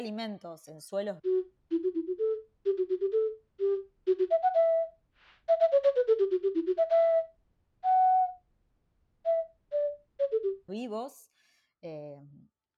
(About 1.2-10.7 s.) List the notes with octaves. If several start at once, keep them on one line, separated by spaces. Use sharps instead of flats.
F#4
E4
F#4
E4
F#4
A4
G4
F#4
F#4
G4
A4
G4
F#4
F#4
E5
F#5
E5
E5
E5
C#5
C#5
B4
A4
G4
F#4
G4
E4
F#4
E5
E5
F#5
E5
D5
C#5
A4
G4